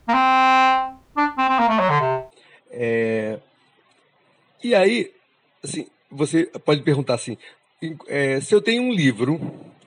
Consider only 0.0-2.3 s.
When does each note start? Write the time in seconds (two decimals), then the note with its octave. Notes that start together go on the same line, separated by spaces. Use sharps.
0.09 A#3
0.14 C4
1.17 D4
1.38 C4
1.48 C4
1.59 A#3
1.69 A3
1.79 F#3
1.90 D3
2.00 C3